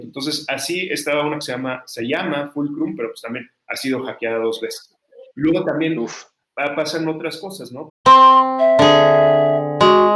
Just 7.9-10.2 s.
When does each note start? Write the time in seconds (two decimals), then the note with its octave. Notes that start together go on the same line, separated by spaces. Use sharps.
8.06 C4 C6
8.59 E5
8.79 D3 G#4
9.81 G#3 F#4